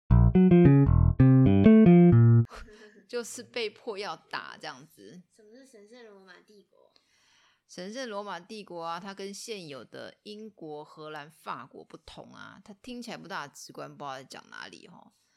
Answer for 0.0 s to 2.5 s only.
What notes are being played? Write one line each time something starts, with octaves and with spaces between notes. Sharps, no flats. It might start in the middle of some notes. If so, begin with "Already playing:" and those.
A#1
F#3
F3
C#3
E1
C3
G2
A3
F3
A#2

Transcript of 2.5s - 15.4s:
就是被迫要打这样子。什么是神圣罗马帝国？神圣罗马帝国啊，它跟现有的英国、荷兰、法国不同啊，它听起来不大直观，不知道在讲哪里哈。